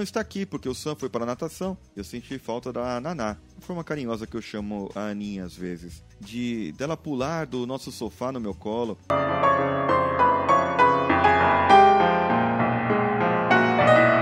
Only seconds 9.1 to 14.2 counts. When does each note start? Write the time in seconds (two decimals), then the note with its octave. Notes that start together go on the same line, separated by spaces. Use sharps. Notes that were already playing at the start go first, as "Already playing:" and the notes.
Already playing: F#1 F2 C#3 D5 D6 D#6
9.29 F3
9.43 C#5 C#6
9.58 C#3
9.89 F2 C5 C6
10.18 F#1 B4 B5
10.49 F3 C#5 C#6
10.79 C#3 B4 B5
11.10 F2
11.24 G#4 G#5
11.40 F#1
11.70 G#3 G4 G5
12.00 F3
12.30 A#2
12.59 B1
12.90 G#3
13.20 F3
13.50 A#2 F#4 F#5
13.79 B1 D5
13.87 D#5
13.96 E4 E5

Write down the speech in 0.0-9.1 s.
está aqui porque o Sam foi para a natação eu senti falta da Naná, a forma carinhosa que eu chamo a Aninha às vezes. De dela pular do nosso sofá no meu colo